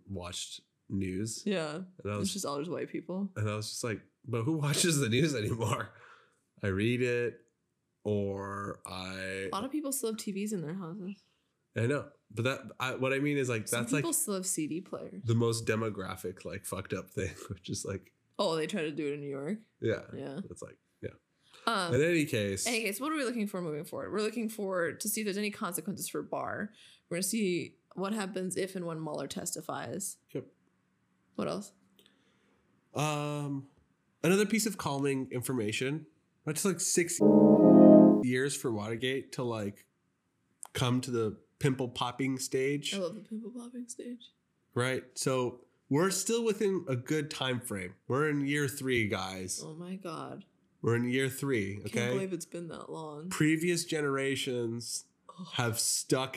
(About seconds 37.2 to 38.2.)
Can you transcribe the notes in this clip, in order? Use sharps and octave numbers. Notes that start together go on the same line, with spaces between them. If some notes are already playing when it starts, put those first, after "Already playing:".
Already playing: D2 D3 G#3 D#4
C3 F3 G#3 D#4 D#5